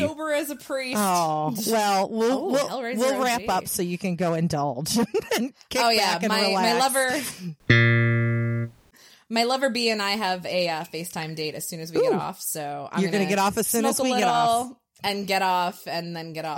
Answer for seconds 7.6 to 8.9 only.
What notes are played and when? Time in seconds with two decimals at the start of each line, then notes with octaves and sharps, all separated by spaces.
7.70 A#2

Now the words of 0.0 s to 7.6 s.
sober as a priest. Oh, well, we'll, Oh, we'll, Hellraiser we'll wrap OG. up so you can go indulge and kick oh yeah, back and my my lover,